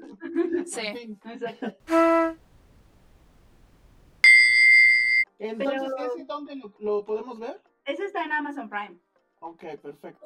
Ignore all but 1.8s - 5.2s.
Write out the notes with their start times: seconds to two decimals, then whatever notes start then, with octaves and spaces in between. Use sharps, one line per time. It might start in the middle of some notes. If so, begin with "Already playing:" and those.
1.89 E4
4.24 B6 C7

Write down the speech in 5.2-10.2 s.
Entonces, Pero- ¿ese dónde lo, lo podemos ver? Ese está en Amazon Prime. Ok, perfecto.